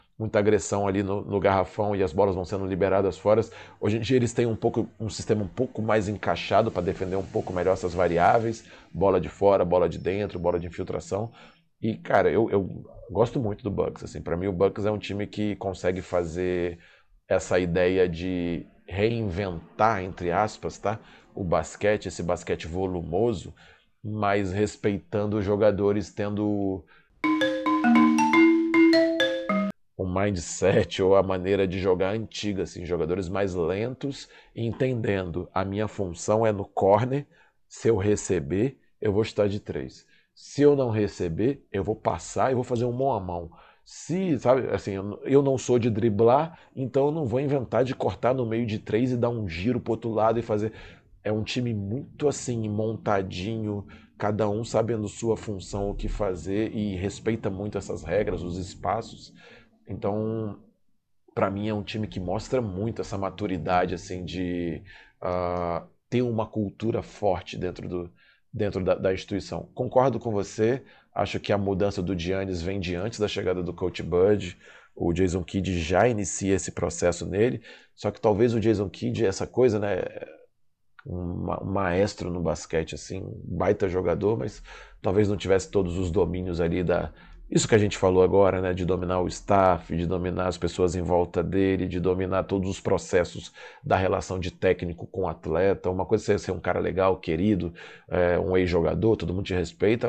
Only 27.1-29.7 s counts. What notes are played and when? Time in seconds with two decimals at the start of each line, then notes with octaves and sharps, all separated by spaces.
27.24 D#4
27.41 C5
27.66 D#4
27.84 A#3
27.96 D#4
28.18 A5
28.33 E4
28.74 E4
28.93 E5
29.20 C5
29.49 G3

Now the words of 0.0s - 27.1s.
muita agressão ali no, no garrafão e as bolas vão sendo liberadas fora. Hoje em dia eles têm um pouco um sistema um pouco mais encaixado para defender um pouco melhor essas variáveis, bola de fora, bola de dentro, bola de infiltração. E cara, eu, eu gosto muito do Bucks, assim, para mim o Bucks é um time que consegue fazer essa ideia de reinventar, entre aspas, tá? o basquete, esse basquete volumoso, mas respeitando os jogadores tendo